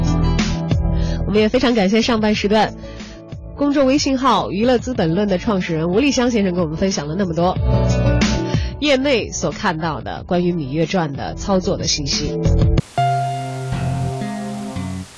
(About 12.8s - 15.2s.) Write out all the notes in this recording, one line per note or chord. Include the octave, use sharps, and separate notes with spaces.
C3 F5
E1 F2 A2
G#3
F#2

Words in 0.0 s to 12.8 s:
我们也非常感谢上半时段公众微信号“娱乐资本论”的创始人吴立香先生跟我们分享了那么多。业内所看到的关于《芈月传》的操作的信息。